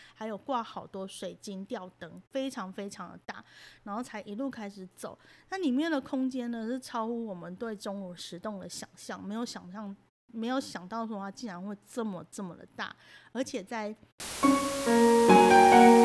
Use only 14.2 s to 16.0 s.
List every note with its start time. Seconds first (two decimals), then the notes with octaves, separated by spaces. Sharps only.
14.43 C#4 C#6
14.86 A#3
15.28 F#3 G#5
15.50 G5
15.72 A#3 F#5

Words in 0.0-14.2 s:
还有挂好多水晶吊灯，非常非常的大，然后才一路开始走。那里面的空间呢，是超乎我们对钟乳石洞的想象，没有想象，没有想到说它竟然会这么这么的大，而且在